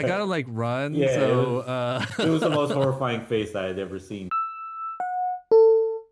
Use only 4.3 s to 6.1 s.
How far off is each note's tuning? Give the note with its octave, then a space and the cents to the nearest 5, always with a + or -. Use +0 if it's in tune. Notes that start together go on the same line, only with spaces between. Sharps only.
E6 +5
F#5 -25
A4 +25